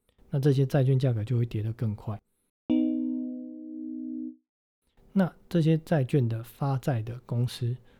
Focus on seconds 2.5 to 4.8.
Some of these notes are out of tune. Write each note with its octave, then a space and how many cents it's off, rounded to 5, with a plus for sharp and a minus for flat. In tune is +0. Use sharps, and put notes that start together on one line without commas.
B3 +35 D#4 +0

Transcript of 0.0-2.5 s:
那这些债券价格就会跌得更快。